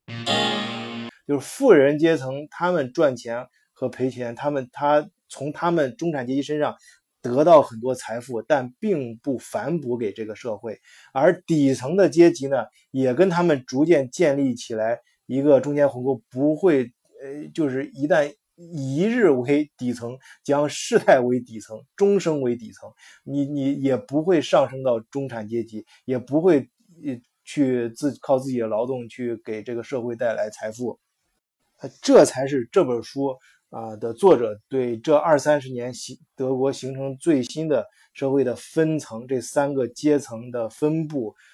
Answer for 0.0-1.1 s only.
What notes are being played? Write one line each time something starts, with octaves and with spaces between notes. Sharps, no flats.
A#2
A#2 D#3 G#3 C#4 F4